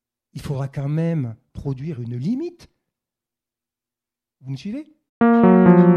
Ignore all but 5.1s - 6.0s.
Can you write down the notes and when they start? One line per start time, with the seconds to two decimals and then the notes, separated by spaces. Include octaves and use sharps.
5.21 A#3
5.43 F#3
5.66 F3